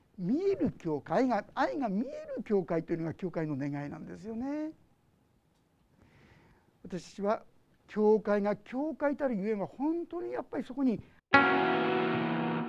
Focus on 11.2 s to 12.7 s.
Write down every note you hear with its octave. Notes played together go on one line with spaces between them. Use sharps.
E3 A#3 B3 C#4 F#4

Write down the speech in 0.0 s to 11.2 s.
見える教会が愛が見える教会というのが教会の願いなんですよね。私たちは教会が教会たるゆえんは本当にやっぱりそこに